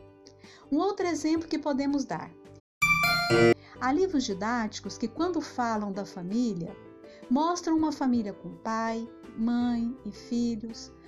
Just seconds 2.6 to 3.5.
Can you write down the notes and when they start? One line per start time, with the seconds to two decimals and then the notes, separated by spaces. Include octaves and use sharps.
2.82 D6
3.03 F5
3.30 A#2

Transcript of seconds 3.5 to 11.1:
há livros didáticos que, quando falam da família, mostram uma família com pai, mãe e filhos,